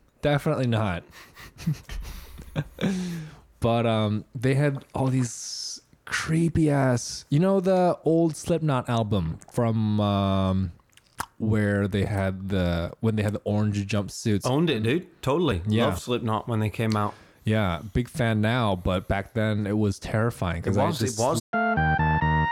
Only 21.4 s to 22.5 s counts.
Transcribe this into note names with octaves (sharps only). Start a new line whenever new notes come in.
A3 F5
D#2 G5
D#2 A5
D#2 A#5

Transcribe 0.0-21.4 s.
Definitely not. but um, they had all these creepy ass. You know the old Slipknot album from um, where they had the when they had the orange jumpsuits. Owned it, dude. Totally. Yeah. Love Slipknot when they came out. Yeah, big fan now, but back then it was terrifying because I was- it was